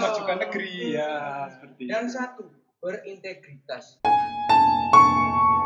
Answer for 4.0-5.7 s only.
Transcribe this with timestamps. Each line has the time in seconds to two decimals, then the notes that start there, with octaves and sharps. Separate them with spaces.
4.05 G#5
4.49 A5
4.93 C#6